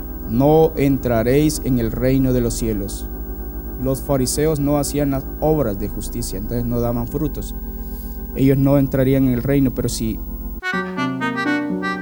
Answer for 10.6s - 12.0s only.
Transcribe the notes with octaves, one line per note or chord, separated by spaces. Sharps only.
F#4
F#3 G4
C3 D4
A#3 D#4
G4
D4 F#4
F#3
G4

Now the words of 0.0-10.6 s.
no entraréis en el reino de los cielos. Los fariseos no hacían las obras de justicia, entonces no daban frutos. Ellos no entrarían en el reino, pero si